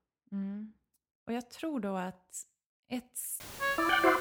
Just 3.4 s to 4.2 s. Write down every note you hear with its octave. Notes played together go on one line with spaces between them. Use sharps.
C#5
E4 D5
F#5 G5
E4 F#4 C5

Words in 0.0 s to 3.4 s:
Mm. Och jag tror då att ett,